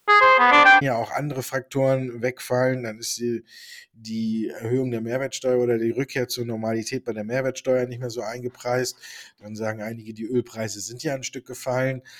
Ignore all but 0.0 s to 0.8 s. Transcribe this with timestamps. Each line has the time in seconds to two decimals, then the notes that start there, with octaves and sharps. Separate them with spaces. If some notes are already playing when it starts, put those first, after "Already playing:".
0.08 G#4
0.21 C5
0.39 B3
0.52 D4
0.65 G5